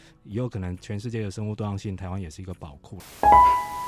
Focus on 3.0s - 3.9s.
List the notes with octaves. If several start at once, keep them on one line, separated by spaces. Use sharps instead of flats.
G#5
B5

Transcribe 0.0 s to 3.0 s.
也有可能全世界的生物多样性，台湾也是一个宝库。